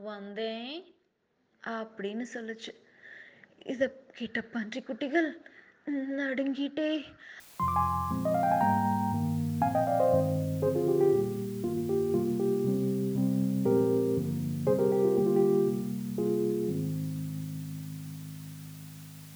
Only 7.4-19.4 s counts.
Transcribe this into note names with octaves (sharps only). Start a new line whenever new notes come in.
F2 C3 F3 C6
D6
G#5 C6
A#2 F3 G#3 C4
D#5
F5
G5
G#5
G#2 G3 A#3 G5 A#5
G2 D#3 A#3
A#2 F3 C4 F5 G#5
D#5 G5
D5 F5
C5 D#5
G2 D#3 G#3 C4
D3 F3 C4 G#4 C5
F4 G#4
G4
G4
A#2 G3 A#3
G2 D#3 A#3 F4
G4
C3 G3 A#3 F4
G4
C3 G3 C4
C3 G3 C4
A#2 F3 G#3 C4 G4 A#4
G2 D3 F3 A#3
C3 G3 C4 G#4 C5
G4 A#4
G4
F4
D3 G3 A#3 G4
F4
G4
C3 G3 A#3
C3 G3 A#3 F4 G#4
G#2 D#3 G#3 C4